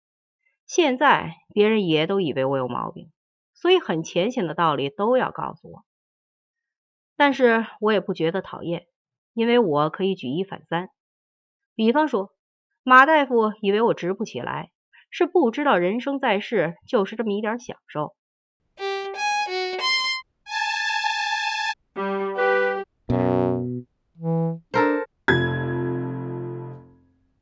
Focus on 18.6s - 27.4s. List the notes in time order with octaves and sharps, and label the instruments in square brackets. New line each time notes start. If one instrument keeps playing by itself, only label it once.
[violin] G4
G#5
F#4
C6
[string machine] G#5 A5
[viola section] G3
[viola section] G4 [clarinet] B4
[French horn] F#2 [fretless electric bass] B2
[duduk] E3
[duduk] D4 [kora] A4 A#4 C5
[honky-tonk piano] F1 F2 G#6